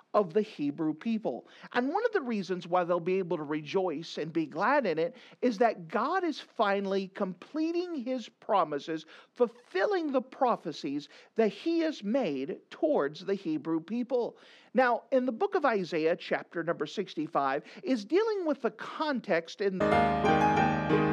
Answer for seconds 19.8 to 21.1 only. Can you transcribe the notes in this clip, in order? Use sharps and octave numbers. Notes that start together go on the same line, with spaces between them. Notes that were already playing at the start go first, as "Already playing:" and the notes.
Already playing: D#2 D#3 G#3 D5 D#5
D#2 F5
D#3 G#3 G5
G#5
D#2 G5
D#3 G#3